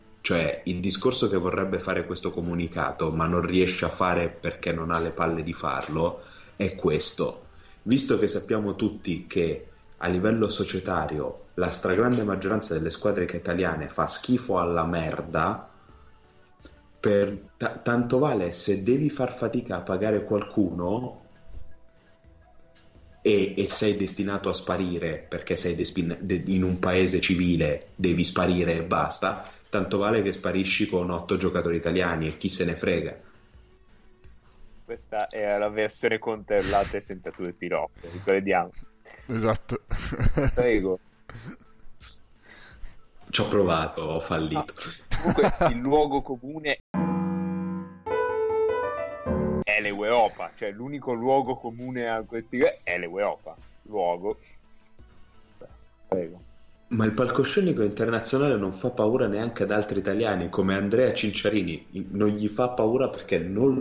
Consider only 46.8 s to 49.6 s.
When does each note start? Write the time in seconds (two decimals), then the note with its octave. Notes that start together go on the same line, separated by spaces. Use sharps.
46.94 F#2 E3 B3
48.06 A4
48.11 B4
48.29 A4
48.49 A4
48.69 B4
48.83 D5
48.97 E5
49.11 D5
49.26 E1 D2 D3 F#3 C5